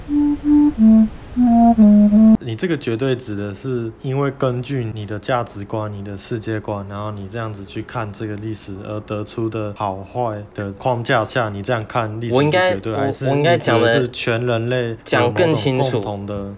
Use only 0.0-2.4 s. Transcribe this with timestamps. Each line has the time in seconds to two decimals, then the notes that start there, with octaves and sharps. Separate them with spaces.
0.08 D4
0.43 D4
0.77 A3
1.36 B3
1.47 A#3
1.77 A3
1.82 G#3
2.10 G#3
2.16 A3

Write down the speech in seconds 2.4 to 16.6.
你这个绝对指的是因为根据你的价值观、你的世界观，然后你这样子去看这个历史而得出的好坏的框架下，你这样看历史是绝对，还是我应该讲的是全人类讲更清楚的？